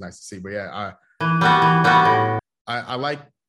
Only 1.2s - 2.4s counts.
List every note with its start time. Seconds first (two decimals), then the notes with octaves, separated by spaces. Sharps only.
1.21 E3
1.41 G3 B3 F#4
1.62 E3
1.84 G3 B3 F#4
2.05 A2